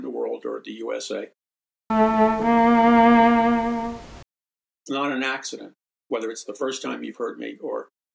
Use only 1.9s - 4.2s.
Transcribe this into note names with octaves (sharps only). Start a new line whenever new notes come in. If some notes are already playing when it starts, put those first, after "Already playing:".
Already playing: A3
A#3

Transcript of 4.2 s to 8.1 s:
it's not an accident whether it's the first time you've heard me or